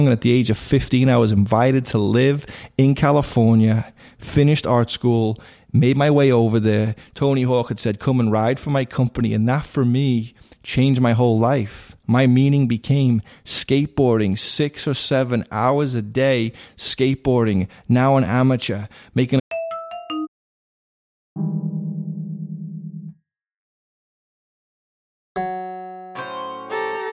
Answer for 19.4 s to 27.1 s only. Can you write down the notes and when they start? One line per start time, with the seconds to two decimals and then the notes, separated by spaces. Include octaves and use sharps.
19.51 E5
19.71 E6
19.91 F5
20.10 D#4
21.36 D#3 E3 G3 G#3
25.36 F#3
26.15 A2 C#4 C5
26.70 G4 A4 A#5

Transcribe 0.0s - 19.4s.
And at the age of 15, I was invited to live in California, finished art school, made my way over there. Tony Hawk had said, Come and ride for my company. And that for me changed my whole life. My meaning became skateboarding six or seven hours a day, skateboarding, now an amateur, making